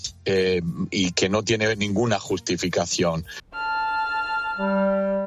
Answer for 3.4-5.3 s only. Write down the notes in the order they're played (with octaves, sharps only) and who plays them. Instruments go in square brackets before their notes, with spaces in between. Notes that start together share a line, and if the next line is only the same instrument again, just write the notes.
[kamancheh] A5 F6
[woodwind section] G3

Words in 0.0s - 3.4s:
eh, y que no tiene ninguna justificación.